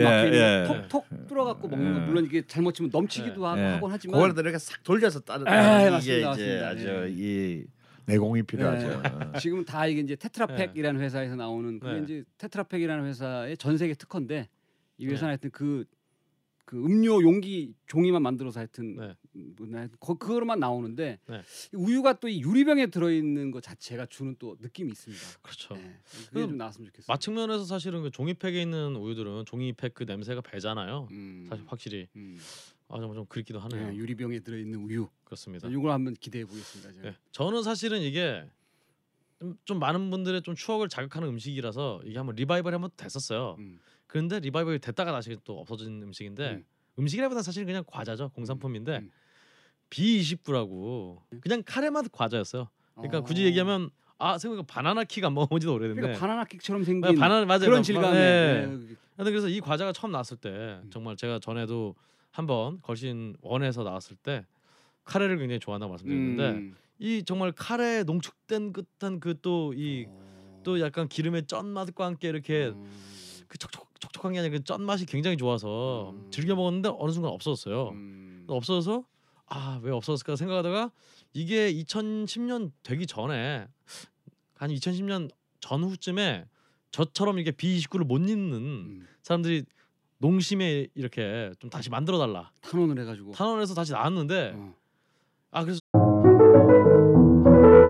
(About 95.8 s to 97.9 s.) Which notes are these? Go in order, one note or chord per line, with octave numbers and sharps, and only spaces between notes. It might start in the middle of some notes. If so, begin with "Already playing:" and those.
G#2
G#2 F#4
A4
G#2 C#5
B4
D#3 A4
E2
E2 C#5
B4
A4
B4